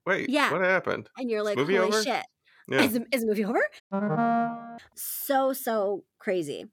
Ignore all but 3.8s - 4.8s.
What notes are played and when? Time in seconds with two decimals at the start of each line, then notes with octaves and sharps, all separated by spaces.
3.92 G3
4.01 G#3
4.09 D#3
4.17 A#3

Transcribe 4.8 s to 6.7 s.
So so crazy.